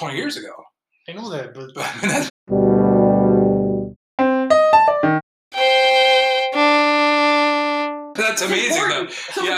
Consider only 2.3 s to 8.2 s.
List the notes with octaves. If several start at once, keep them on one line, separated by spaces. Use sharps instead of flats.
D2 B2 G3
C4
D#5
A5
D5
D#3
C5 G5
D4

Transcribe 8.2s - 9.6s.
that's amazing. Though. Important. So